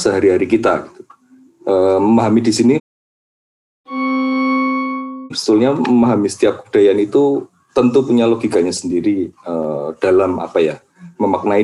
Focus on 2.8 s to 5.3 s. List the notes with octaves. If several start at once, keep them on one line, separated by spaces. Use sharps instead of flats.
C4 C#6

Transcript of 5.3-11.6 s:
sebetulnya memahami setiap kebudayaan itu tentu punya logikanya sendiri uh, dalam apa ya memaknai